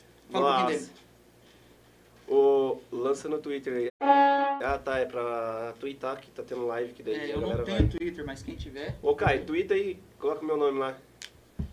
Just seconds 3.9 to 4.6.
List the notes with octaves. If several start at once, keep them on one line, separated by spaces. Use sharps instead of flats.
C#4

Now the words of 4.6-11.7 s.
Ah, tá, é pra twittar que tá tendo live que daí É, eu não tenho vai. Twitter, mas quem tiver. Ô, Kai, twitta aí, coloca meu nome lá.